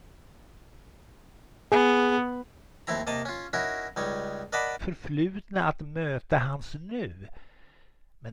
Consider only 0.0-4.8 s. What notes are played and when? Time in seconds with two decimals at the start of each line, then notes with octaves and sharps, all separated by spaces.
1.72 B3 G#4
2.87 D#2 A3 C4 E4 A#5
3.07 C3 A#3 D#5 A5 A#5 D#6
3.25 C#4 F4
3.53 C#4 D#4 E4 F#4 A#4
3.96 C#2 G3 D#4 C#5
4.53 A#4 D5 D#5 F#5 A5 B5